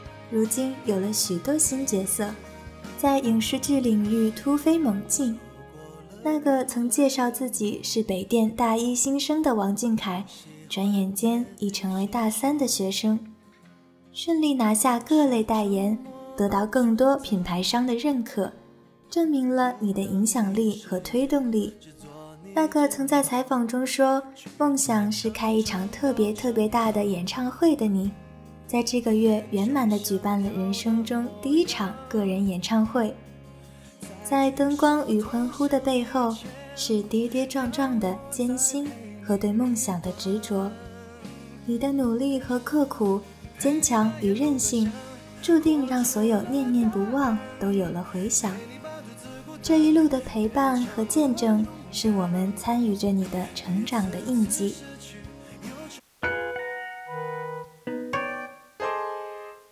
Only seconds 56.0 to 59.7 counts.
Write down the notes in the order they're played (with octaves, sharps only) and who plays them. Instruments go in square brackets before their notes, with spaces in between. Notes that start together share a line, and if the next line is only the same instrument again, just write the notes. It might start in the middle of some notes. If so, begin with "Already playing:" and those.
[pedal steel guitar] F4 G#4 [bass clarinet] B4 [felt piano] F#6 C#7
[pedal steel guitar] F#5 A#5
[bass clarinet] D#3 [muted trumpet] B4
[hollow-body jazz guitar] B3 D#4
[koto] C#5 [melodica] D5 G5
[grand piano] G#4 A4 C5 D#5 C6 D6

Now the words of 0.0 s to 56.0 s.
如今有了许多新角色，在影视剧领域突飞猛进。那个曾介绍自己是北电大一新生的王俊凯，转眼间已成为大三的学生，顺利拿下各类代言，得到更多品牌商的认可，证明了你的影响力和推动力。那个曾在采访中说梦想是开一场特别特别大的演唱会的你，在这个月圆满的举办了人生中第一场个人演唱会。在灯光与欢呼的背后，是跌跌撞撞的艰辛和对梦想的执着。你的努力和刻苦，坚强与韧性，注定让所有念念不忘都有了回响。这一路的陪伴和见证。是我们参与着你的成长的印记。